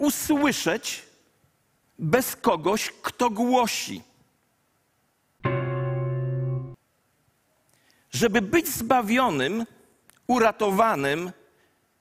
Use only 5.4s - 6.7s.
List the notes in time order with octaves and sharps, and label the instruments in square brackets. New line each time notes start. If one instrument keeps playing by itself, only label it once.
[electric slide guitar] C3 C4 F4 F#4 C#5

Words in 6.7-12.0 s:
Żeby być zbawionym, uratowanym,